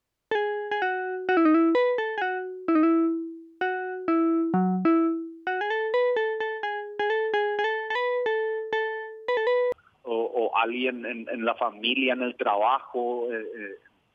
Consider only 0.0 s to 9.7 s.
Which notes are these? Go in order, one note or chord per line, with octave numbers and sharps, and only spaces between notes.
A4
G#4
G#4
F#4
F#4
E4
D#4
E4
B4
A4
G#4
F#4
E4
D#4
E4
F#4
E4
F#3
E4
F#4
G#4
A4
B4
A4
A4
G#4
G#4
A4
G#4
G#4
A4
A4
B4
A4
A4
B4
A4
B4